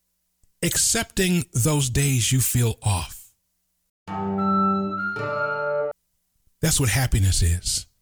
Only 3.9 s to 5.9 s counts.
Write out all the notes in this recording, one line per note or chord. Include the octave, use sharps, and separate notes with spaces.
E2 G2
E6
F6
D3 D4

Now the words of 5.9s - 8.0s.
that's what happiness is